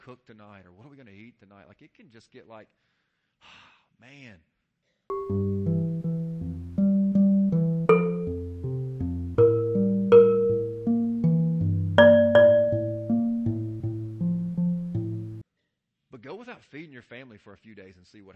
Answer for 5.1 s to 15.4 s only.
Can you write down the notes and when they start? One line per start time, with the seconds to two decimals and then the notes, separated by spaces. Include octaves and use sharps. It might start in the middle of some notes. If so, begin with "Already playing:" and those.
Already playing: G4
5.29 G2
5.66 E3
6.04 E3
6.41 F2
6.78 G3
7.15 G3
7.52 E3
7.89 F3 A4
8.27 F2
8.64 C3
9.00 F2
9.38 A2 A#4
9.75 G3
10.12 A2 A#4
10.49 A2
10.87 A#3
11.24 E3
11.61 G2
11.98 A#3 D5
12.35 A2 D5
12.72 A2
13.09 A#3
13.46 A2
13.83 A2
14.21 F3
14.57 F3
14.95 A2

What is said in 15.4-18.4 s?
But go without feeding your family for a few days and see what